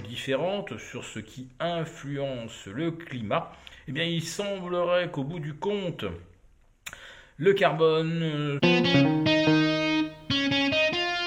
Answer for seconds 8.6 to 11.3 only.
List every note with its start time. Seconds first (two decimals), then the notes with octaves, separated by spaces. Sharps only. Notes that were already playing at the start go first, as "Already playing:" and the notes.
8.63 F3 B3
8.85 C#4
8.94 C#3
9.05 D#3
9.26 D#4
9.47 D#3
10.30 C#4
10.51 C#4
10.72 D#4
10.93 F4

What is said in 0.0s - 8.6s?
différentes sur ce qui influence le climat, eh bien il semblerait qu'au bout du compte, le carbone